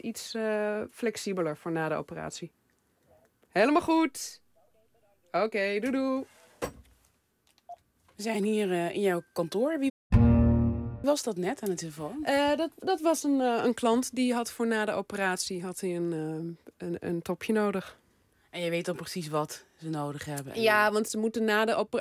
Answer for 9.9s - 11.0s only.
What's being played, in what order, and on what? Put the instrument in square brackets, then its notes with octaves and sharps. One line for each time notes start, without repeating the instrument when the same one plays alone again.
[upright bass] D#1 A#2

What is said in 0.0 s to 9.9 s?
iets flexibeler voor na de operatie. Helemaal goed. Oké, okay, doei doei. We zijn hier uh, in jouw kantoor. Wie